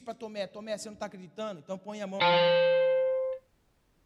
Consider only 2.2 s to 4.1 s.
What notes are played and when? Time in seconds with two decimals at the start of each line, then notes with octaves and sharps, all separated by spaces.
2.21 C5 A5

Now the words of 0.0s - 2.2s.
para Tomé: Tomé, você não está acreditando? Então põe a mão